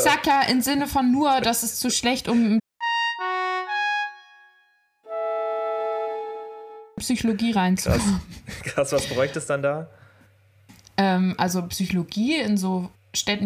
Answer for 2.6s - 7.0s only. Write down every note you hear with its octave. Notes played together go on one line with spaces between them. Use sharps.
A#5
F#4
G#5
A4 E5 G#5